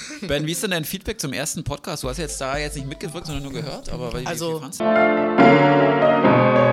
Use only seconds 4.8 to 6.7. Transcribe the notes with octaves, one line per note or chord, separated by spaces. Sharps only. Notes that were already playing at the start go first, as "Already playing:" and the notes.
Already playing: F3 A3 D4 F4
F5
E5
D3 F#3 A#3 C#4 F5
E5
D#5
B2 G#3 C4
C#5